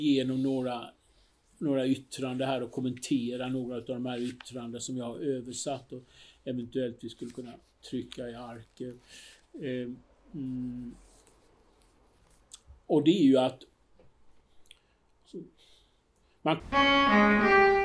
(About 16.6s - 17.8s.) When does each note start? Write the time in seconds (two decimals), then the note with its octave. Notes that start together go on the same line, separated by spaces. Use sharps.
16.73 C#4
17.10 G#3
17.42 G4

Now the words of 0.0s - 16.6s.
igenom några, några yttranden här och kommentera några av de här yttranden som jag har översatt och eventuellt vi skulle kunna trycka i arket. Eh, mm, och det är ju att man